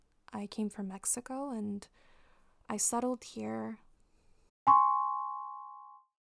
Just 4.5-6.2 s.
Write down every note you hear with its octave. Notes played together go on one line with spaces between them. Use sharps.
G#5 C6 C#6